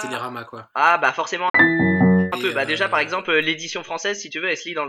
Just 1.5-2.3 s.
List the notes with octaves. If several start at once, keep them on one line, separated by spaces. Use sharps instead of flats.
B6
E3 A6
F#2
F#2